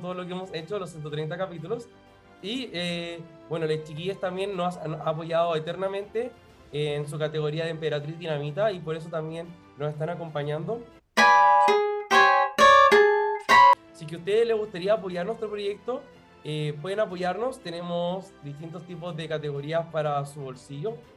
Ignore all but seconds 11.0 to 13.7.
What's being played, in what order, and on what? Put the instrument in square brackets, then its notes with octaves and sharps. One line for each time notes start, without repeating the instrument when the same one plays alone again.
[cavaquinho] B4 D5 G#5 B5
G#4
G4 C5 C#5 G#5
C#5 D5
G#4 A5
C5 C#5 A#5 B5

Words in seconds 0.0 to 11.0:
todo lo que hemos hecho, los 130 capítulos. Y eh, bueno, las chiquillas también nos han apoyado eternamente en su categoría de Emperatriz Dinamita y por eso también nos están acompañando.